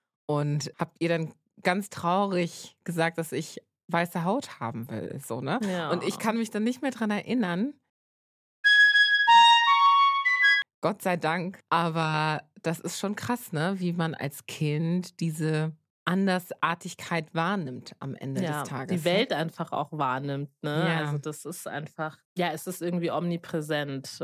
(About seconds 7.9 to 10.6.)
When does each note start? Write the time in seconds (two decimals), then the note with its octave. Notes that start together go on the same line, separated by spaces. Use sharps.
8.64 G#6
8.93 G#6
9.27 A#5
9.67 C#6
10.25 B6
10.42 G#6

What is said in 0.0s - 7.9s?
Und habt ihr dann ganz traurig gesagt, dass ich weiße Haut haben will. So, ne? Ja. Und ich kann mich dann nicht mehr dran erinnern,